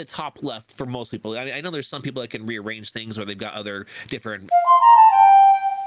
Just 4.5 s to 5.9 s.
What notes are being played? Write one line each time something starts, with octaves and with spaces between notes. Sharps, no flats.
F5
C6
A#5
A5
G5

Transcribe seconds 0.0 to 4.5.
be the top left for most people. I, I know there's some people that can rearrange things, or they've got other different